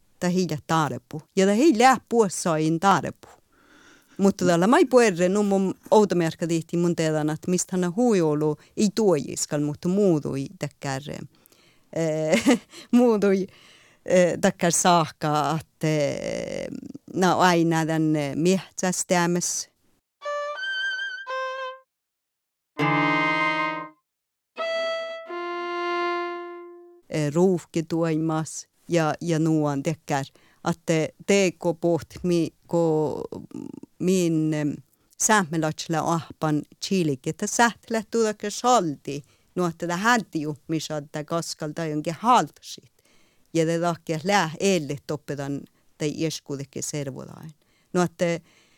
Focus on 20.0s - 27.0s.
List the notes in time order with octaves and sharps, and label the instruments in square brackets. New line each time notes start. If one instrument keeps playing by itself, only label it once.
[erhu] D5
G6
C5
[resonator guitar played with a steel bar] D3 E3 [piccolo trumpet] D#4 [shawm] C6
[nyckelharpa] E5
F4